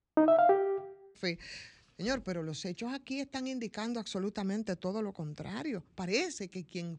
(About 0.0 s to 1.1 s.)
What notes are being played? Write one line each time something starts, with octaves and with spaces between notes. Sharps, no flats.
D#4
E5
F5
G4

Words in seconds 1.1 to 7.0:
fe. Señor, pero los hechos aquí están indicando absolutamente todo lo contrario. Parece que quien